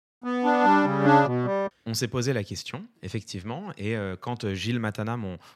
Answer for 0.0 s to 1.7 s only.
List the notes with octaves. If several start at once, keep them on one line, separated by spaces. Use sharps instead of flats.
B3
D4
G3
C#3
D4
B2
G3